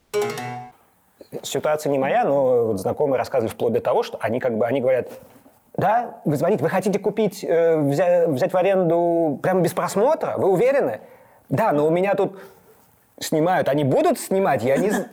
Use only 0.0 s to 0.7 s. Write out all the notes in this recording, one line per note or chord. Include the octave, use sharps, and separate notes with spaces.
G#3
A#2
D#3
B2